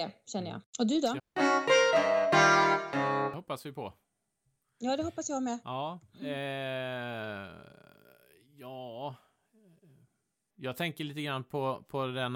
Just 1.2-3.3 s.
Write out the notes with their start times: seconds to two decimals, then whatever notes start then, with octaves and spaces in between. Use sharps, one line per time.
1.36 C#4 D#4 F#4
1.67 A#4 C5
1.93 G2 D#5 E5
2.32 D#3 G3 F4
2.93 G#2 C#3